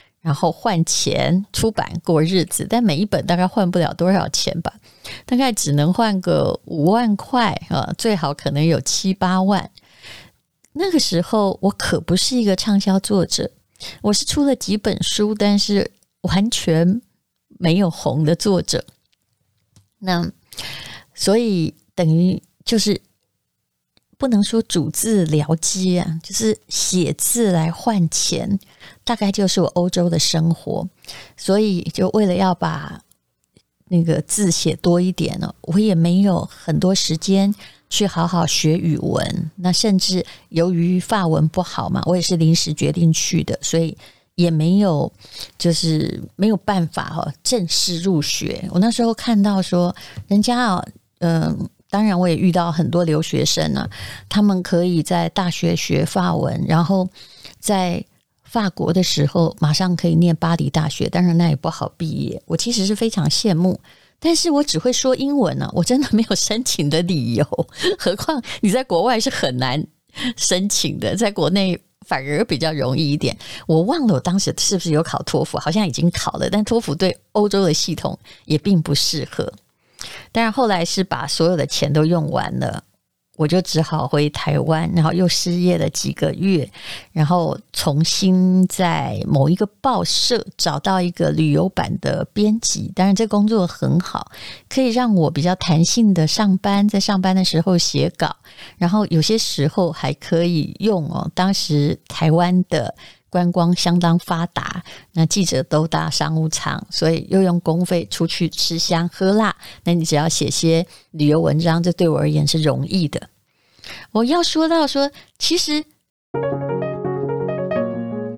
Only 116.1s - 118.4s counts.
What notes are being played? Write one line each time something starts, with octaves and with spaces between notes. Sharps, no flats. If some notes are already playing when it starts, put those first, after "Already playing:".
C#3 A#4
C#5
C#3
C#5
F#3 A#4
D#5
F#3
G#4
C#3 F#4
G#4
C#3
A#4
F#3 A#4
D#5
F#3 C#5
D#5
A#2 C#5
A#2
G#3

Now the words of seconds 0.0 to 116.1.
然后换钱出版过日子，但每一本大概换不了多少钱吧，大概只能换个五万块啊，最好可能有七八万。那个时候我可不是一个畅销作者，我是出了几本书，但是完全没有红的作者。那所以等于就是。不能说主字僚机啊，就是写字来换钱，大概就是我欧洲的生活。所以，就为了要把那个字写多一点呢，我也没有很多时间去好好学语文。那甚至由于法文不好嘛，我也是临时决定去的，所以也没有就是没有办法哦，正式入学。我那时候看到说，人家啊，嗯。当然，我也遇到很多留学生呢、啊，他们可以在大学学法文，然后在法国的时候马上可以念巴黎大学。当然，那也不好毕业。我其实是非常羡慕，但是我只会说英文呢、我真的没有申请的理由。何况你在国外是很难申请的，在国内反而比较容易一点。我忘了我当时是不是有考托福，好像已经考了，但托福对欧洲的系统也并不适合。但是后来是把所有的钱都用完了，我就只好回台湾，然后又失业了几个月，然后重新在某一个报社找到一个旅游版的编辑。当然，这工作很好，可以让我比较弹性的上班，在上班的时候写稿，然后有些时候还可以用哦，当时台湾的。观光相当发达，那记者都搭商务舱，所以又用公费出去吃香喝辣。那你只要写些旅游文章，这对我而言是容易的。我要说到说，其实